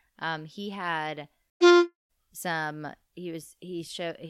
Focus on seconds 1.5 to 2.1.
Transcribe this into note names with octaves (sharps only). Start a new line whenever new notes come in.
F4